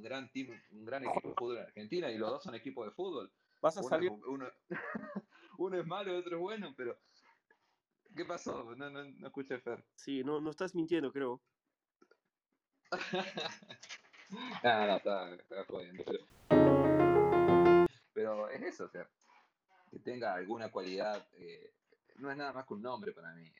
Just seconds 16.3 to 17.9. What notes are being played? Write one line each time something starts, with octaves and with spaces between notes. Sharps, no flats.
F2 C#3 F3 D#4
C#4
D#4
F4
G#4
F4
F2 F3 F4
F4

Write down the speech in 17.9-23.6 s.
Pero, es eso, o sea, que tenga alguna cualidad. Eh, no es nada más que un nombre para mí.